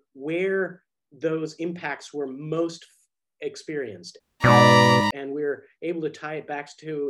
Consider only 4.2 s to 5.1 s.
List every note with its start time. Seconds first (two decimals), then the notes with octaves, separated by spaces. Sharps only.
4.44 C2 G#2 B2 D5 A#5 B5